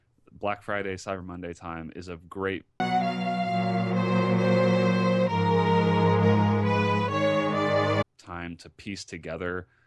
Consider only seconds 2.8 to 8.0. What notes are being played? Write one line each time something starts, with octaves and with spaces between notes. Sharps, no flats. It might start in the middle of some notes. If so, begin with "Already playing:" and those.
Already playing: B2 F#3 F#5
F5
A#2 F#3
C5
C5
G#2 F3 G#3 A#4
A#4
B4
G#2 D#3 G#3 C#5
D5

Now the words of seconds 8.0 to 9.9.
time to piece together